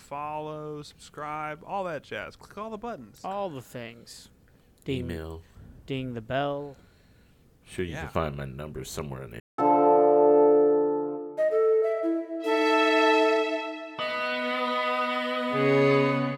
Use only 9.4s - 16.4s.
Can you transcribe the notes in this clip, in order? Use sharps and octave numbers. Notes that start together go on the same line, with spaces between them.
D3 F3 A4
D#5
A4
E5
E4
D#4 A4 E5
B3 D#5
C#3 G#4 C#5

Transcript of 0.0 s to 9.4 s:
follow, subscribe, all that jazz. Click all the buttons. All the things. Ding, Email. ding the bell. Sure, you Yeah. can find my number somewhere on the